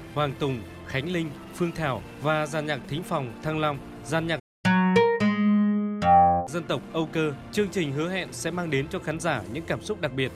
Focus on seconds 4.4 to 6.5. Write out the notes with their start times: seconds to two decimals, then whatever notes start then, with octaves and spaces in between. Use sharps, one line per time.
4.65 F#3
4.96 A#4
5.20 G#3
6.02 F2